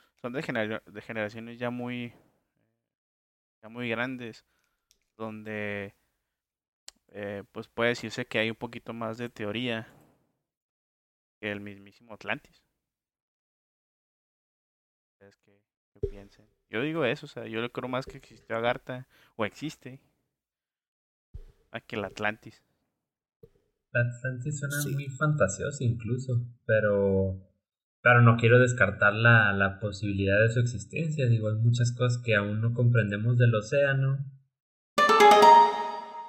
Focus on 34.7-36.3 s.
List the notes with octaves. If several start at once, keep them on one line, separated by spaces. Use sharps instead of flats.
D5
A4
G#4
D#5
A#5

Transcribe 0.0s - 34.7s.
son de, genera- de generaciones ya muy, ya muy grandes, donde eh, pues puede decirse que hay un poquito más de teoría que el mismísimo Atlantis. Es que, que piensen. Yo digo eso, o sea, yo le creo más que existió Agartha, o existe, a que el Atlantis. La Atlantis suena Sí. muy fantasioso incluso, pero claro, no quiero descartar la, la posibilidad de su existencia. Digo, hay muchas cosas que aún no comprendemos del océano